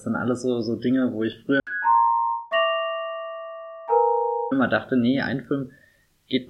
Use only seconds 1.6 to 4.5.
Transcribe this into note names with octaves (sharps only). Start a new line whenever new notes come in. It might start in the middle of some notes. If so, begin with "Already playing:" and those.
F#6 G#6
A5 A#5 C6
E5 C#6 D6 A#6 F7 F#7
A#4 B4 G#5 A#5